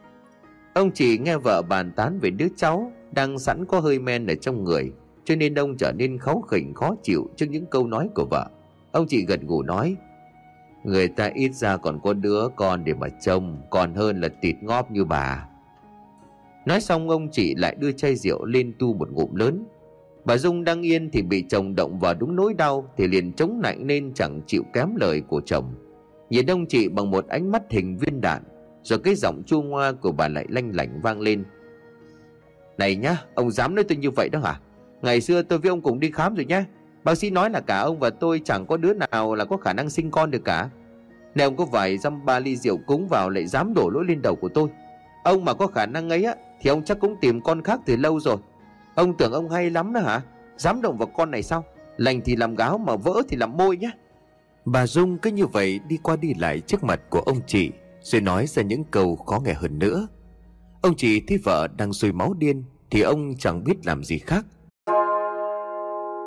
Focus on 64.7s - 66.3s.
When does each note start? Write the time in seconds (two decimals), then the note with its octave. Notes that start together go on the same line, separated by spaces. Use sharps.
64.87 G#3 F4 C5 G#5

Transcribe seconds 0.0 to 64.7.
Ông chỉ nghe vợ bàn tán về đứa cháu Đang sẵn có hơi men ở trong người. Cho nên ông trở nên kháu khỉnh, khó chịu Trước những câu nói của vợ. Ông chị gật gù nói, Người ta ít ra còn có đứa con để mà trông, Còn hơn là tịt ngóp như bà. Nói xong, ông chị lại đưa chai rượu lên tu một ngụm lớn. Bà Dung đang yên thì bị chồng động vào đúng nỗi đau Thì liền chống nạnh nên chẳng chịu kém lời của chồng. Nhìn ông chị bằng một ánh mắt hình viên đạn, Rồi cái giọng chua ngoa của bà lại lanh lảnh vang lên. Này nhá, Ông dám nói tôi như vậy đó hả? Ngày xưa tôi với ông cùng đi khám rồi nhá Bác sĩ nói là cả ông và tôi chẳng có đứa nào là có khả năng sinh con được cả. Nếu ông có vài dăm ba ly rượu cúng vào lại dám đổ lỗi lên đầu của tôi. Ông mà có khả năng ấy á, Thì ông chắc cũng tìm con khác từ lâu rồi. Ông tưởng ông hay lắm đó hả? Dám động vào con này sao? Lành thì làm gáo mà vỡ thì làm môi nhá Bà Dung cứ như vậy đi qua đi lại trước mặt của ông chị, Rồi nói ra những câu khó nghe hơn nữa. Ông chị thấy vợ đang sôi máu điên, Thì ông chẳng biết làm gì khác.